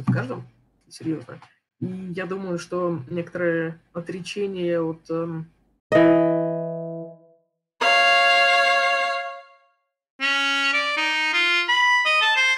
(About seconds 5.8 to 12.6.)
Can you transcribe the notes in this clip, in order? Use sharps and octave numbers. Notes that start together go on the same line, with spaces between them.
E3 D#5
C#5 F5
C#4
D5
D#4
F4
B5
D#5
A5
C5